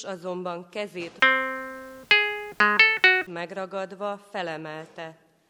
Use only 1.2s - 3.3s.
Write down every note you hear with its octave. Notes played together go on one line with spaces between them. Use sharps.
C4
G#4
G#3
A4
F#4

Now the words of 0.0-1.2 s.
azonban kezét